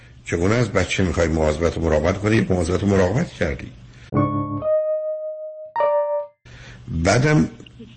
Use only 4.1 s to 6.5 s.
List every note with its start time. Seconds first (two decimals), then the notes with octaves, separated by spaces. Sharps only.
4.12 C#2 G#2 D4 C#6
4.62 D#5
5.76 D5 A#5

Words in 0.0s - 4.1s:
چگونه از بچه می‌خوای مواظبت و مراقبت کنی؟ مواظبت و مراقبت کردی.